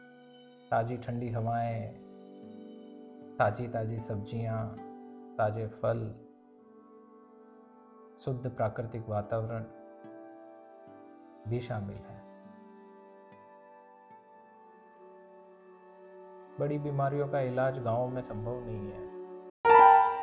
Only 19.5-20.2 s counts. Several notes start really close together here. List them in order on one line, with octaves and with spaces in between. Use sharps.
A#4 A5 B5 G5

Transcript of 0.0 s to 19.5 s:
ताज़ी ठंडी हवाएँ ताज़ी ताज़ी सब्ज़ियाँ ताज़े फल, शुद्ध प्राकृतिक वातावरण भी शामिल है। बड़ी बीमारियों का इलाज गाँव में संभव नहीं है।